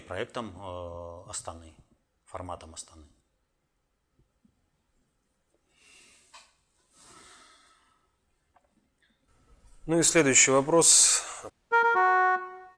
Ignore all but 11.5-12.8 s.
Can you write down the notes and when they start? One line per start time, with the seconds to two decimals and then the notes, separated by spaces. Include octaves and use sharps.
11.72 A#4
11.83 A#4
11.95 F#4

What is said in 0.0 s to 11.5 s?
проектом Астаны, форматом Астаны. Ну и следующий вопрос о